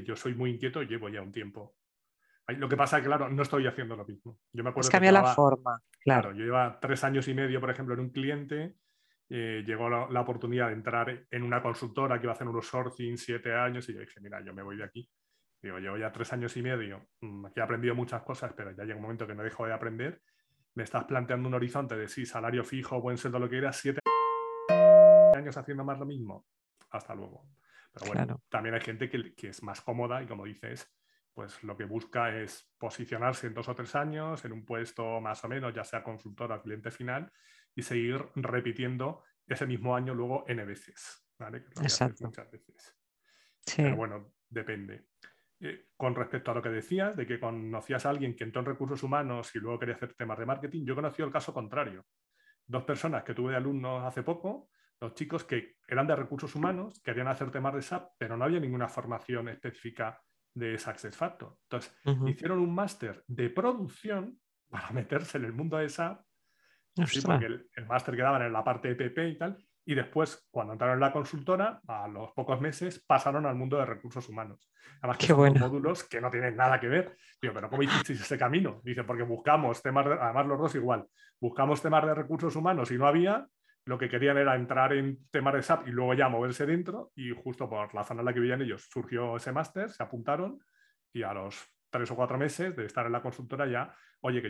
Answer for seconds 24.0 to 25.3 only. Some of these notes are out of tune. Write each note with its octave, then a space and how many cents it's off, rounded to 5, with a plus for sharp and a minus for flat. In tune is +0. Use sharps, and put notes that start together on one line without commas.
A#4 -30 C6 +10
F3 +0 D#5 +0